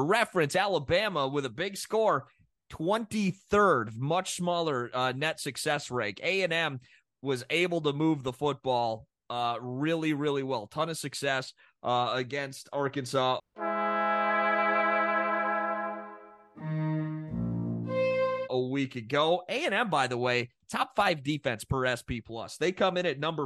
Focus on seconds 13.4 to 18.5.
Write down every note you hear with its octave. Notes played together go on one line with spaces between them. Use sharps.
G#3 E4 C5 G#5
D#3
A#1
C5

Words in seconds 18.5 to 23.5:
a week ago. A&M, by the way, top five defense per SP plus. They come in at number